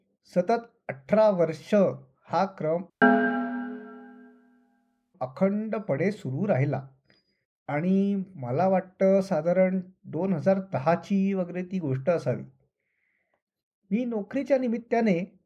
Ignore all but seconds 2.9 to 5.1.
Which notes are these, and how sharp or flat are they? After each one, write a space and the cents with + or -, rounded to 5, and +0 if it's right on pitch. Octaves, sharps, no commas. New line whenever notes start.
G#3 +0 B3 +0 G#4 +30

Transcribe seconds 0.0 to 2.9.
सतत अठरा वर्ष हा क्रम